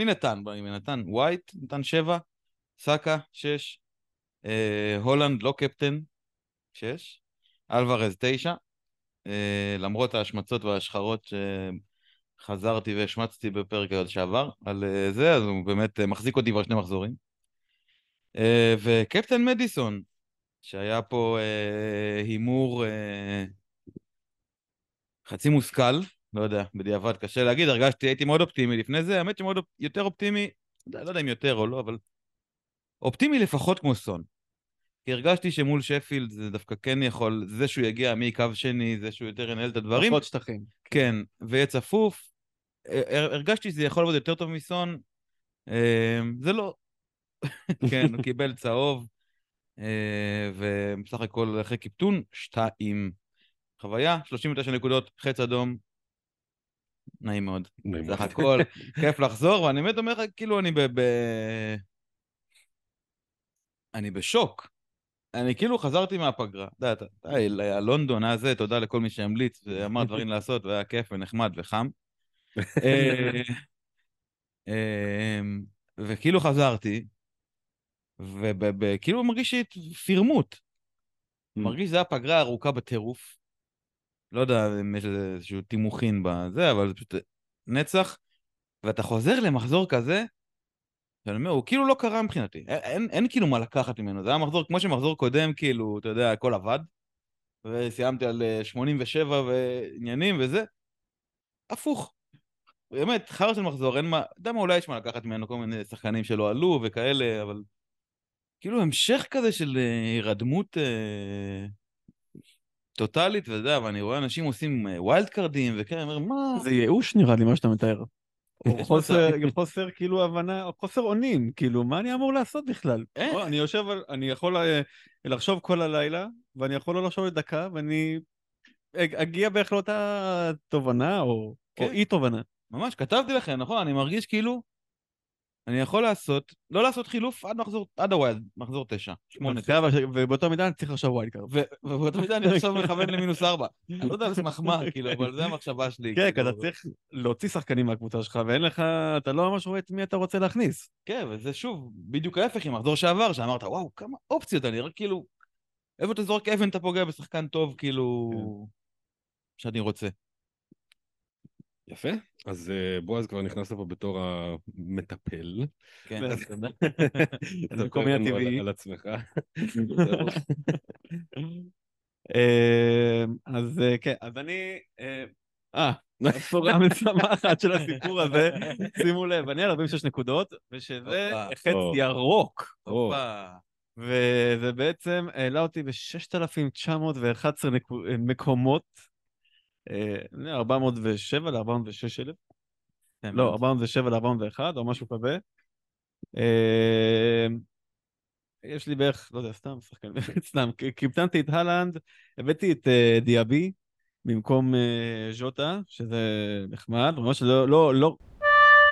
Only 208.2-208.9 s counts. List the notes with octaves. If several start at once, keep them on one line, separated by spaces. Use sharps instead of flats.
D5